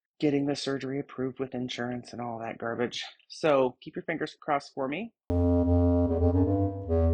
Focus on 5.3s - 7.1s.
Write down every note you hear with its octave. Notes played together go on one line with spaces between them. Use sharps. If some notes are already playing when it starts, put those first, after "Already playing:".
Already playing: F2
F2
E2
F2
F#2
G2
E2